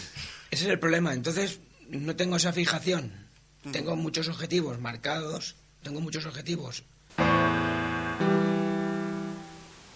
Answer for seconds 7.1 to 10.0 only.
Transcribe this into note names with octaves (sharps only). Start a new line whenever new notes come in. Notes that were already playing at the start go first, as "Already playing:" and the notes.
E2 A2 C5 D5 C#6
E3 G3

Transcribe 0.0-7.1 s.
es el problema. Entonces, no tengo esa fijación. Tengo muchos objetivos marcados, tengo muchos objetivos